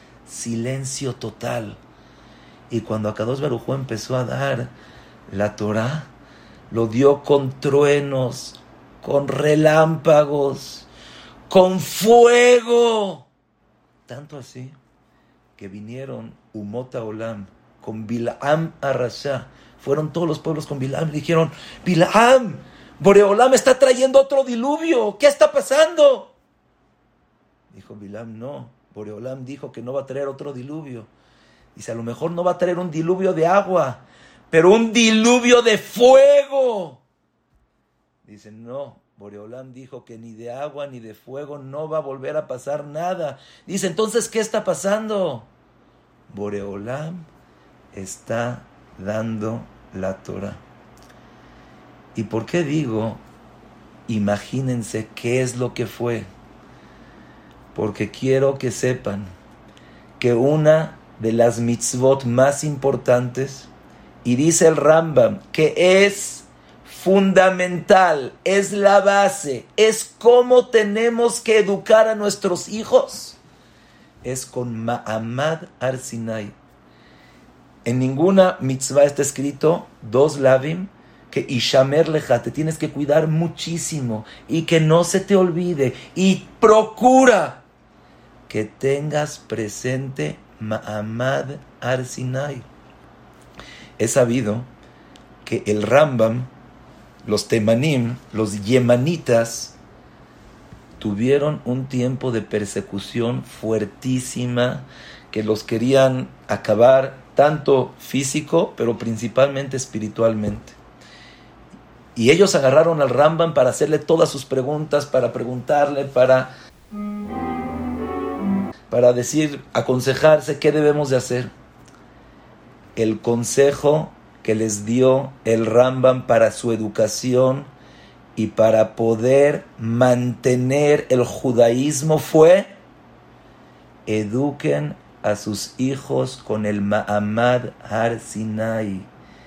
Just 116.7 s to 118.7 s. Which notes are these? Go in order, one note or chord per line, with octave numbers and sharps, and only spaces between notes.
G#3 G#4
E2 A#3 C4 G4 G#4
E2 C3 B3 C4 D4
C#4 F#4 G4 A4
G2 B2 F3 G3 E4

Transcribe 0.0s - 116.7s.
silencio total. Y cuando Akados Barujú empezó a dar la Torah, lo dio con truenos, con relámpagos, con fuego. Tanto así que vinieron Umota Olam con Bilaam Arasha. Fueron todos los pueblos con Bilaam y dijeron, Bilaam, Boreolam está trayendo otro diluvio. ¿Qué está pasando? Dijo Bilaam, no. Boreolam dijo que no va a traer otro diluvio. Dice, a lo mejor no va a traer un diluvio de agua, pero un diluvio de fuego. Dice, no, Boreolam dijo que ni de agua ni de fuego no va a volver a pasar nada. Dice, entonces, ¿qué está pasando? Boreolam está dando la Torah. ¿Y por qué digo, imagínense qué es lo que fue? Porque quiero que sepan que una de las mitzvot más importantes, y dice el Rambam que es fundamental, es la base, es cómo tenemos que educar a nuestros hijos, es con Ma'amad Arsinai. En ninguna mitzvah está escrito dos lavim que Ishamer leja, te tienes que cuidar muchísimo y que no se te olvide y procura que tengas presente Ma'amad Arsinai. He sabido que el Rambam, los Temanim, los Yemanitas, tuvieron un tiempo de persecución fuertísima que los querían acabar tanto físico, pero principalmente espiritualmente. Y ellos agarraron al Rambam para hacerle todas sus preguntas, para preguntarle, para,